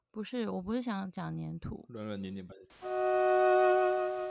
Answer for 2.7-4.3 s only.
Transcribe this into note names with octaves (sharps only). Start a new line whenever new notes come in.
F#4 D#5